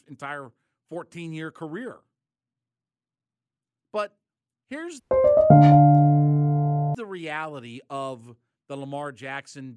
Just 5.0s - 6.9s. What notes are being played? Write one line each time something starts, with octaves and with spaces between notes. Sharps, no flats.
C5
D5
D#5
D3 F5
F5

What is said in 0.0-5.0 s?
entire 14 year career. Here's